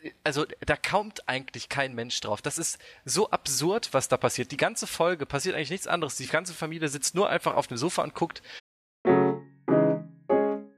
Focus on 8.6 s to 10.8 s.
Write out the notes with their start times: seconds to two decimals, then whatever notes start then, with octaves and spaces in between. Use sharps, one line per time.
9.05 C#3 F#3 A3
9.68 C#3 E3 G#3 D#4
10.29 G#3 C#4 G#4 C#5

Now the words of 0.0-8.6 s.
also da kommt eigentlich kein Mensch drauf. Das ist so absurd, was da passiert. Die ganze Folge passiert eigentlich nichts anderes. Die ganze Familie sitzt nur einfach auf dem Sofa und guckt